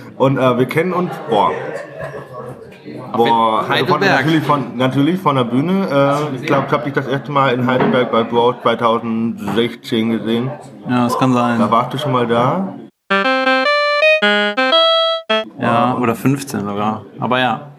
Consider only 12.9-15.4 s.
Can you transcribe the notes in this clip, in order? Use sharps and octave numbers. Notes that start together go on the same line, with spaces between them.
G3
C4
C4
D5
D#5
G#3
C4
E5
A3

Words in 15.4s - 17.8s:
Ja, oder 15 sogar. Aber ja.